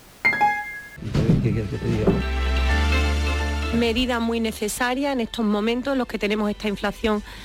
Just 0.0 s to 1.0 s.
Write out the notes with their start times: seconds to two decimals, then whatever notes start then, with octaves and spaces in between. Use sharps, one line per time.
0.25 C7
0.33 G#6
0.41 G#5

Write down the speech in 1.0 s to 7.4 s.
¿qué, qué, qué te digo? medida muy necesaria en estos momentos en los que tenemos esta inflación